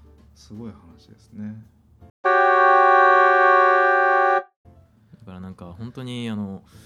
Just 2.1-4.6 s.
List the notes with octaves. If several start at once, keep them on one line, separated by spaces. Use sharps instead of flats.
F#4 G4 C#5 G5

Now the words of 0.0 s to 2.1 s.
すごい話ですね。